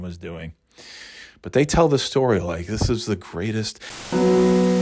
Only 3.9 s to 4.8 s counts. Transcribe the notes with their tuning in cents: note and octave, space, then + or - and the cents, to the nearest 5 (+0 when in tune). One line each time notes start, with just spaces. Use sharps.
F#3 +0 B3 +0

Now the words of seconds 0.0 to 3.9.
was doing. But they tell the story like this is the greatest.